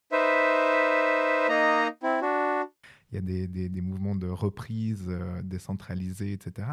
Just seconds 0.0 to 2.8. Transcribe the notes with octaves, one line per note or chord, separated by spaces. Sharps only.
D#4 B4 C5 E5
A#3 D#4 D#5 A#5
C4 E4
D4 F#4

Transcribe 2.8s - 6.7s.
il y a des, des, mouvements de reprise décentralisés, etc.